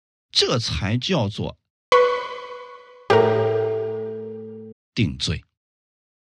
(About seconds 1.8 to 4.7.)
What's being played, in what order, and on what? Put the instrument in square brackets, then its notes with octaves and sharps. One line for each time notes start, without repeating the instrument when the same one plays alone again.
[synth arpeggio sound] B4 B5 C#6
[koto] A2 [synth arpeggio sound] G4 A#4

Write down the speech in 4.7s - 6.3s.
定罪。